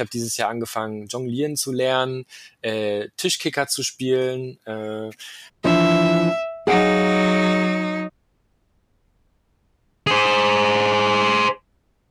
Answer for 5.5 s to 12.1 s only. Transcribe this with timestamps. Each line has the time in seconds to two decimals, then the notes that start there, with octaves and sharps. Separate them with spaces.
5.64 E3 F3 D4 E5
6.67 F#3 D#4 G#4 F5 F#5
10.07 G#4 C5